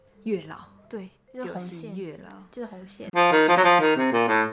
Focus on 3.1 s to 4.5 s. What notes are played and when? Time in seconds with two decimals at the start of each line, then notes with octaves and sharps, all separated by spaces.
3.16 F3
3.32 D#3
3.48 F3
3.57 F#3
3.64 F3
3.80 D#3
3.96 C3
4.12 A#2
4.28 A2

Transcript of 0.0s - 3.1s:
月老，对，就是红线月老，就是红线。